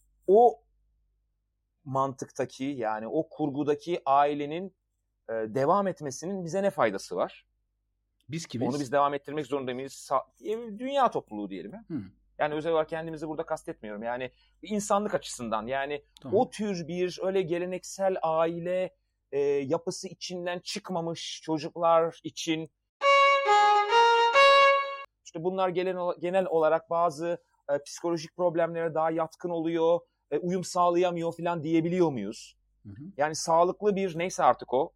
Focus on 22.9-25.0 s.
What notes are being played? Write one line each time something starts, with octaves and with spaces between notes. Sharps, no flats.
C#5
G#4
A#4
C#5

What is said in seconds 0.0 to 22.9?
o mantıktaki yani o kurgudaki ailenin e, devam etmesinin bize ne faydası var? Biz kimiz? Onu biz devam ettirmek zorunda mıyız? Dünya topluluğu diyelim. Ya. Hmm. Yani özel olarak kendimizi burada kastetmiyorum. Yani insanlık açısından yani tamam. o tür bir öyle geleneksel aile e, yapısı içinden çıkmamış çocuklar için